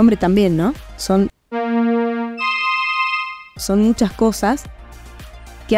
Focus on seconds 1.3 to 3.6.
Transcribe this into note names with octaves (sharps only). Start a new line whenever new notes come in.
A#3
C6 D#6 E7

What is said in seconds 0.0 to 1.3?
hombre también, ¿no? Son,